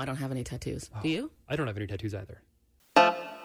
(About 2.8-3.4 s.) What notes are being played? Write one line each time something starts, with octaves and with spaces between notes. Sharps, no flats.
F3 A3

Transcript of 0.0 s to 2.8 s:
I don't have any tattoos. Oh, Do you? I don't have any tattoos either.